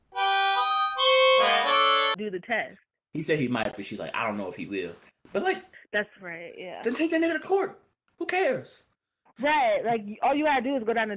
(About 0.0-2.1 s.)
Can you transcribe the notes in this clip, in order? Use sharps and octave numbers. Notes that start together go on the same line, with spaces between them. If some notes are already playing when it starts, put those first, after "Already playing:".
G4 B4 G5
G5 D#6
C5 C#6
G#3 A#3 B3
D4 A4 C#5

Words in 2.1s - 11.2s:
do the test. he said he might, but she's like, I don't know if he will. But like, That's right. Yeah. then take that nigga to court. Who cares? Right. Like all you gotta do is go down to